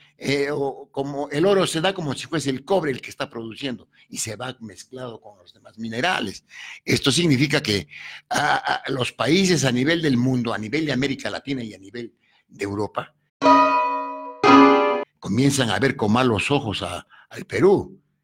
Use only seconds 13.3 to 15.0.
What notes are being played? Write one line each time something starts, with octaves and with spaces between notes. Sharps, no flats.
C#4 B4 D#5
B3 C#4 D4 F4 G4 G#4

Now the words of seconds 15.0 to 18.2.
comienzan a ver con malos ojos al Perú,